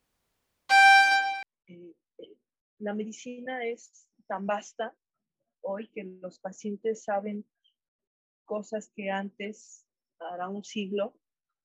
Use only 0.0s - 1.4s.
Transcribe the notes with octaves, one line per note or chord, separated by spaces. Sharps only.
G5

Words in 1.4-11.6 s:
Eh, la medicina es tan vasta hoy que los pacientes saben cosas que antes, para un siglo,